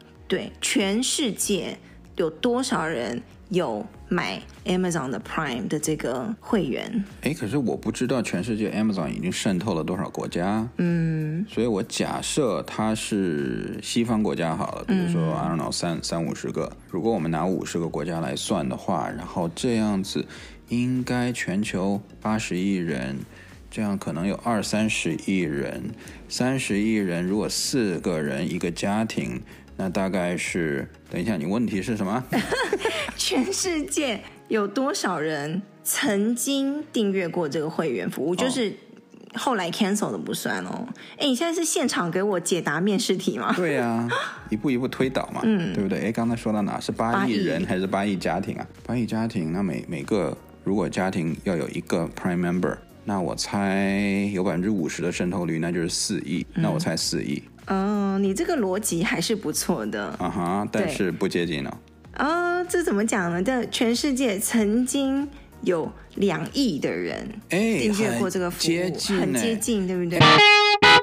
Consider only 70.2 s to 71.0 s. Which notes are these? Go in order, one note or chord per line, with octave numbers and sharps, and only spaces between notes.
D#3 D5
G#4
G#4 B4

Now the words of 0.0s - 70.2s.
对，全世界有多少人？有买 Amazon 的 Prime 的这个会员，哎，可是我不知道全世界 Amazon 已经渗透了多少国家，嗯，所以我假设它是西方国家好了，比如说、嗯、I don't know 三三五十个，如果我们拿五十个国家来算的话，然后这样子 应该全球八十亿人，这样可能有二三十亿人，三十亿人，如果四个人一个家庭。那大概是，等一下，你问题是什么？全世界有多少人曾经订阅过这个会员服务？就是 后来 cancel 的不算哦。哎，你现在是现场给我解答面试题吗？对呀、啊，一步一步推导嘛，嗯，对不对？哎，刚才说到哪？是八亿人还是八亿家庭啊？八亿家庭，那每每个如果家庭要有一个 Prime Member，那我猜有百分之五十的渗透率，那就是四亿。那我猜四亿。嗯，你这个逻辑还是不错的。啊哈，但是不接近了。啊、哦，这怎么讲呢？这全世界曾经有两亿的人订阅过这个服务，接近，很接近，对不对？